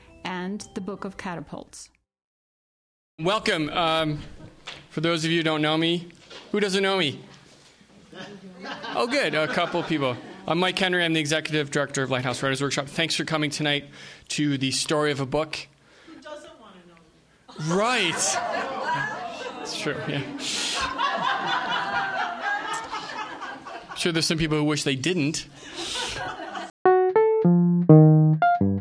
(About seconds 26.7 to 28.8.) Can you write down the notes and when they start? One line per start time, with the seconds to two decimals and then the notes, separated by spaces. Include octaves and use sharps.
26.85 F#4
27.16 A4
27.45 F3
27.89 D#3
28.42 F5
28.61 G2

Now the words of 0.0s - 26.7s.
and The Book of Catapults. Welcome. Um, for those of you who don't know me, who doesn't know me? Oh, good. A couple people. I'm Mike Henry. I'm the executive director of Lighthouse Writers Workshop. Thanks for coming tonight to the story of a book. Who doesn't want to know? Right. It's true. Yeah. I'm sure there's some people who wish they didn't.